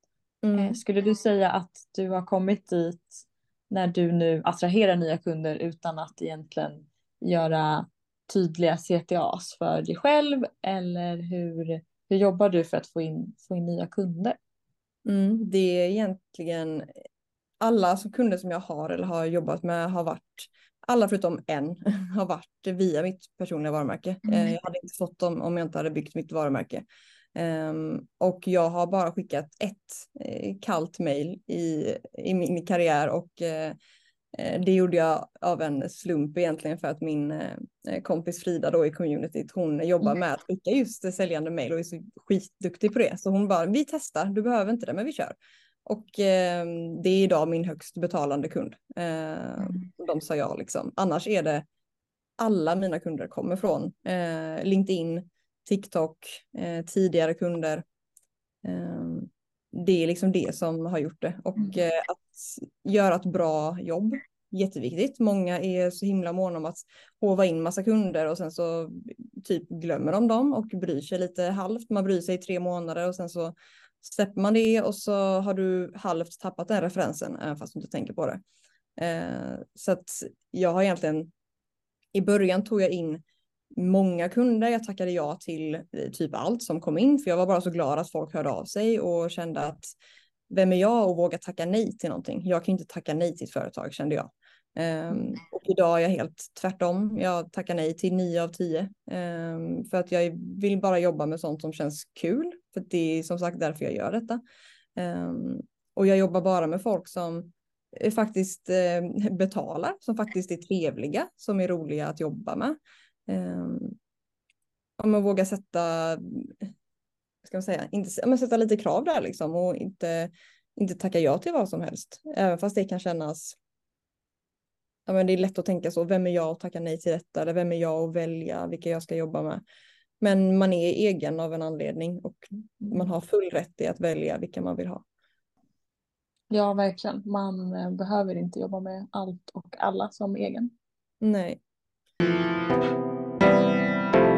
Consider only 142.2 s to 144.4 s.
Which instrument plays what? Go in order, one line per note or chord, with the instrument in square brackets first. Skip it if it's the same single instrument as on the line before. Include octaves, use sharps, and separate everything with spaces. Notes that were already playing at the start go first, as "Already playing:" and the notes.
Already playing: [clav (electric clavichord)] B2 A3 C4 E4 [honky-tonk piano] E3 F3
[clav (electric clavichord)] C3 E3 B3
[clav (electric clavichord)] C3 E3 B3 [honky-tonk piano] G3
[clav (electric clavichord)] C3 F3 A3 E4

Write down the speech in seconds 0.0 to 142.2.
Mm. Eh, skulle du säga att du har kommit dit när du nu attraherar nya kunder utan att egentligen göra tydliga CTAs för dig själv eller hur, hur jobbar du för att få in, få in nya kunder? Mm, det är egentligen alla som kunder som jag har eller har jobbat med har varit, alla förutom en, har varit via mitt personliga varumärke. Mm. Eh, jag hade inte fått dem om jag inte hade byggt mitt varumärke. Um, och jag har bara skickat ett eh, kallt mejl i, i min karriär och eh, Eh, det gjorde jag av en slump egentligen för att min kompis Frida då i communityt, hon jobbar med att skicka just säljande mail och är så skitduktig på det. Så hon bara, vi testar, du behöver inte det, men vi kör. Och eh, det är idag min högst betalande kund. Eh, mm. De sa ja liksom. Annars är det alla mina kunder kommer från eh, LinkedIn, TikTok, eh, tidigare kunder. Ehm, det är liksom det som har gjort det. Och mm. eh, att göra ett bra jobb, jätteviktigt. Många är så himla måna om att hova in massa kunder och sen så typ glömmer de dem och bryr sig lite halvt. Man bryr sig i tre månader och sen så släpper man det och så har du halvt tappat den referensen, även fast du inte tänker på det. Eh, så att jag har egentligen, i början tog jag in många kunder. Jag tackade ja till eh, typ allt som kom in, för jag var bara så glad att folk hörde av sig och kände att vem är jag och våga tacka nej till någonting? Jag kan inte tacka nej till ett företag kände jag. Um, och idag är jag helt tvärtom. Jag tackar nej till nio av tio. Um, för att jag vill bara jobba med sånt som känns kul. För det är som sagt därför jag gör detta. Um, och jag jobbar bara med folk som eh, faktiskt eh, betalar, som faktiskt är trevliga, som är roliga att jobba med. Um, om man vågar sätta, ska man säga, inte, men sätta lite krav där liksom och inte, inte tacka ja till vad som helst. Även fast det kan kännas, ja men det är lätt att tänka så, vem är jag att tacka nej till detta? Eller vem är jag att välja vilka jag ska jobba med? Men man är egen av en anledning och man har full rätt i att välja vilka man vill ha. Ja, verkligen. Man eh, behöver inte jobba med allt och alla som egen. Nej.